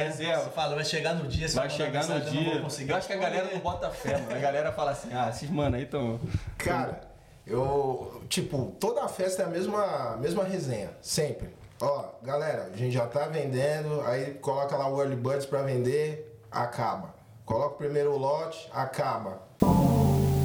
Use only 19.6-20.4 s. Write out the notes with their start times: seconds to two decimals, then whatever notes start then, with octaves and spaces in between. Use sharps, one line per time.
19.62 G3
19.67 F1 F2 C#3 F3
19.81 C#4
19.88 A#3
19.96 A3
20.05 G3